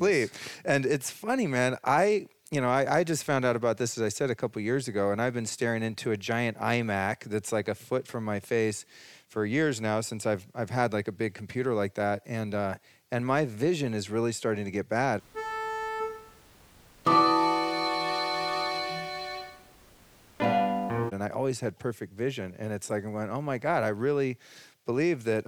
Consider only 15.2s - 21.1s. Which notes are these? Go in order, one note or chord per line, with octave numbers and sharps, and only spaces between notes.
A4
E3 F#4 D5 A5 D6 D#6
G3 B3 D4 B4 F5
A#2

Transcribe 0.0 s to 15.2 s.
your sleep. And it's funny, man. I you know, I, I, just found out about this, as I said, a couple years ago, and I've been staring into a giant iMac that's like a foot from my face for years now since I've, I've had like a big computer like that. And uh, and my vision is really starting to get bad.